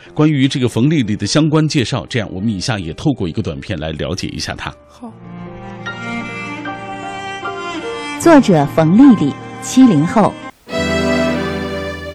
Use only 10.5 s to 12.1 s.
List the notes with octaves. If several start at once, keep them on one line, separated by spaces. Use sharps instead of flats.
E2 D3 G3 B3 E5
D5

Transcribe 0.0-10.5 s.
关于这个冯丽丽的相关介绍，这样我们以下也透过一个短片来了解一下她。好，作者冯丽丽，七零后，